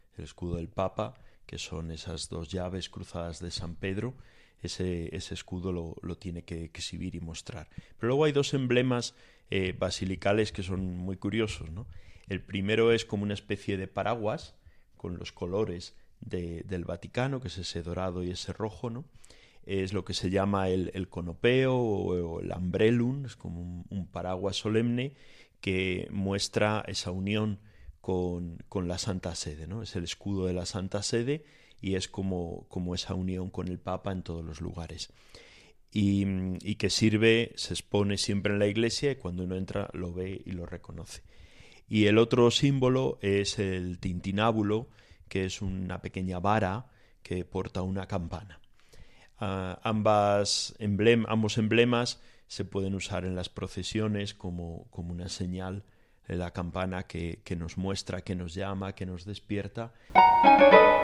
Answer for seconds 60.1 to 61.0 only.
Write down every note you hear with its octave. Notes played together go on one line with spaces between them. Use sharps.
F#5 A#5
C#4 D#4 G#5
D4 C#5
A4 B4 C#5 D#5